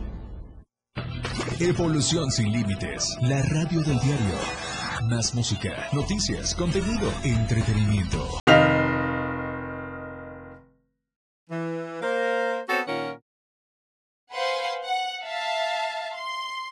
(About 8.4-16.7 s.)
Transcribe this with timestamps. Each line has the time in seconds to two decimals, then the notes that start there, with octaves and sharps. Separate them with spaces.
8.47 F1 D#3 D#5 F5 B6 F7
11.50 E3
12.02 A#3 A#4 C5
12.69 B3 C4 F#4 A4 C5 C#5
12.87 A#2 D#3 C#4 F4 A#4 F#5
14.32 B4 C5 F5 F#5 G#5 C6
14.84 F#5
15.23 E5 F5 A5
16.16 C6